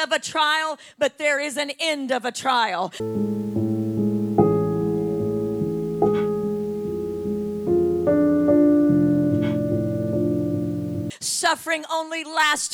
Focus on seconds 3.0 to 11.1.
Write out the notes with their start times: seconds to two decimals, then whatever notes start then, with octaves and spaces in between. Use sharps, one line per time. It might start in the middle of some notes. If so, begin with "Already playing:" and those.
Already playing: A2 A4
3.15 G#3
3.56 A2
3.97 G#3
4.38 A1 G#4
4.79 G#3
5.20 A2
5.61 A1
6.02 G#3 G#4
6.43 G#3
6.85 F2
7.25 G#3
7.67 F2 F4
8.07 F2 D4
8.48 F3 D4
8.89 F1
9.30 A2
9.71 A2
10.13 F3 D4
10.54 A2
10.94 A2